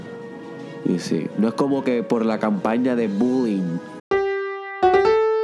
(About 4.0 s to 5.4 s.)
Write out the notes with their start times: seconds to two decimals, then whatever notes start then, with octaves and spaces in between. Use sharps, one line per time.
4.11 G4
4.83 F#4
4.94 G4
5.05 A4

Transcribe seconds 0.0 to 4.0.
Y sí, no es como que por la campaña de bullying